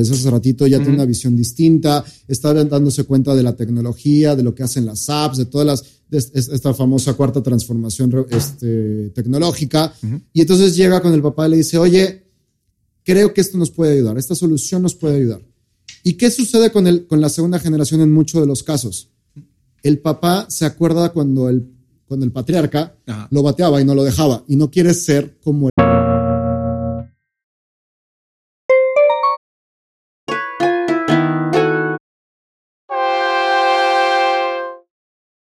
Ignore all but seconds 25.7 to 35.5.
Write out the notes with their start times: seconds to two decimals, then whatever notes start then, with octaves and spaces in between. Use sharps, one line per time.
25.78 F2 B2 A#3 C#5 F5 E6
28.69 C5
28.96 D5
29.10 A#5
29.23 C#6
30.28 B4 C#5
30.60 F4 G#5
30.88 E4
31.08 D#3 B3 E4
31.53 F#4 A4 F#5 G#5
32.91 F4 G4 C5 G5